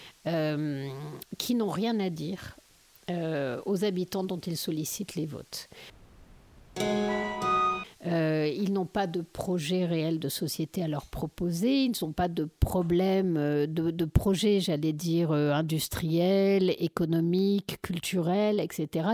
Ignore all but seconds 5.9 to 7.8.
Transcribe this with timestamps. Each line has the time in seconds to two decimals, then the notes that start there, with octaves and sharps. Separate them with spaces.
6.76 F#3 G#3
7.08 B5
7.42 F#3 D#6